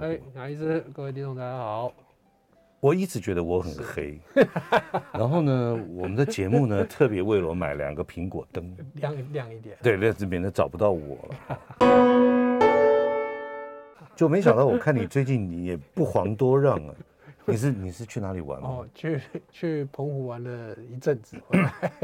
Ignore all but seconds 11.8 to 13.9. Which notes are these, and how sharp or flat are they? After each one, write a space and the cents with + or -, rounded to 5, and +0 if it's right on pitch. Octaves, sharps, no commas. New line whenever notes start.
B3 +0 C#5 -20 B5 -25
D4 -45 A4 +0